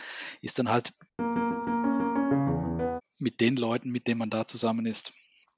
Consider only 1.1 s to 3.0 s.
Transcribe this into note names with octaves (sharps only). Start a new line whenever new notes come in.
A#3
A#3
A#3
A#3
C#4
A#3
C#4
C#3
E2
E2
B3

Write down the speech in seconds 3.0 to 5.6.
mit den Leuten, mit denen man da zusammen ist,